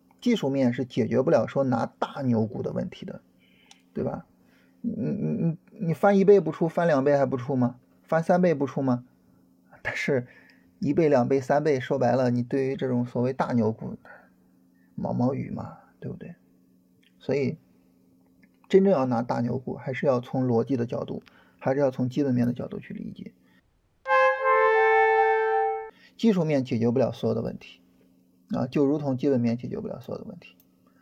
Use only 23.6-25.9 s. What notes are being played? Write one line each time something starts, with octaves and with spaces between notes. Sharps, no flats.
C5 G#5
A4 C5
G5
G5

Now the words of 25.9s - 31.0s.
技术面解决不了所有的问题，啊，就如同基本面解决不了所有的问题。